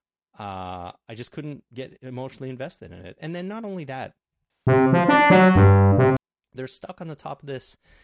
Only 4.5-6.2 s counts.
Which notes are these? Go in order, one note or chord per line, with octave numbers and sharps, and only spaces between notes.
C3
F3
D4
F#3
G2
C3